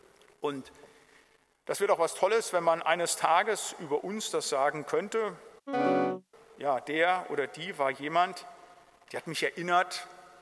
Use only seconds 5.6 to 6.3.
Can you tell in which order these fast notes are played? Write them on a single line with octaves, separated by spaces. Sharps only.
C#4 B3 C#3 D4 F#3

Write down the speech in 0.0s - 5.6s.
Und das wird auch was Tolles, wenn man eines Tages über uns das sagen könnte.